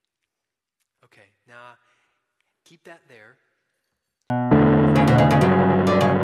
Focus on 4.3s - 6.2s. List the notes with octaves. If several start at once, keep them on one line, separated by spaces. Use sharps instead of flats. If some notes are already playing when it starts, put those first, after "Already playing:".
Already playing: B2
E2 D3 A3 D4
C#3
B2
C#3
C#3
G1 G2 C#3 F#3
D3
C#3